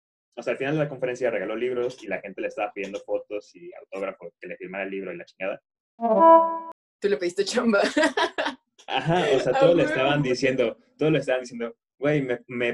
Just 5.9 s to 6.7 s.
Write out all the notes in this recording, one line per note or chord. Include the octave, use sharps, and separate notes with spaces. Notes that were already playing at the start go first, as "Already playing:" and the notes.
A#3
A3
G3
E4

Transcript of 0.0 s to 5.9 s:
o sea, al final de la conferencia regaló libros y la gente le estaba pidiendo fotos y autógrafos, que le firmara el libro y la chingada.